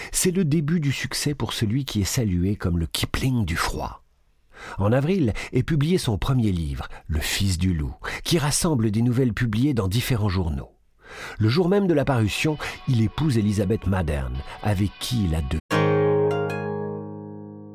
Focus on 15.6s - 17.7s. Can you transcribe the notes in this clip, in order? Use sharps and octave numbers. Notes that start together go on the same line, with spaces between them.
G#2 D#3 G#3 C#5
F5
G#5